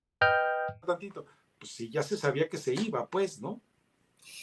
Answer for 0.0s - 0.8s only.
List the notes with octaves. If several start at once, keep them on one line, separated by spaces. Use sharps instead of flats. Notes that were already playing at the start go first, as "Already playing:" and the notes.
B4 D#5 G5 F6 G6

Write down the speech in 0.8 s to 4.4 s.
tantito. Pues sí, ya se sabía que se iba, pues, ¿no?